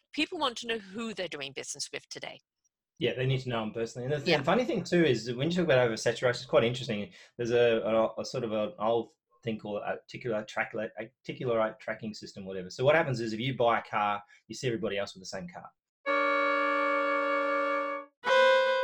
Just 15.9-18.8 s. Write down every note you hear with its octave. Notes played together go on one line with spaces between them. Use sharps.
D4 A#4 C#5
B4 C5